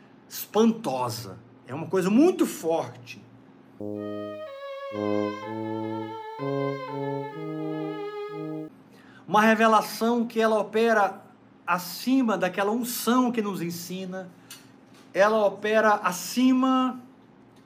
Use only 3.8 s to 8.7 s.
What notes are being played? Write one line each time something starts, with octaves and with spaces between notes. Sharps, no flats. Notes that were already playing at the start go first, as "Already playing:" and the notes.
Already playing: G#2
D#5
C#5
G#2 C5
A2 A4
C#3 C5
C#3 A4
D#3 G#4
D#3